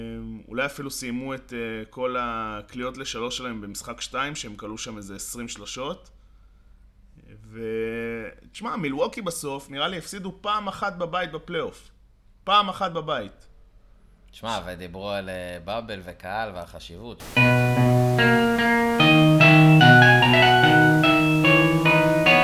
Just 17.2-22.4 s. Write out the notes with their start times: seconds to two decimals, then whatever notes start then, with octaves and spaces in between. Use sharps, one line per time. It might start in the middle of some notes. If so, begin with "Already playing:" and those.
17.37 B2 B4
17.77 B2
18.19 A#3
18.59 A#3
19.00 D#3 D#5
19.40 D#3 E5
19.81 B2 F#5
20.02 G#5
20.22 B2 A#5
20.33 E5
20.42 F#5
20.63 D#3 F#5
21.04 D#3 E5
21.44 E3 C#5
21.85 D#4 B4
22.26 B3 C#5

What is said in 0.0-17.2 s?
אולי אפילו סיימו את אה, כל הקליעות לשלוש שלהם במשחק שתיים, שהם קלעו שם איזה עשרים שלושות. ותשמע, מילווקי בסוף, נראה לי הפסידו פעם אחת בבית בפלייאוף. פעם אחת בבית. שמע, ודיברו על אה, bubble וקהל והחשיבות.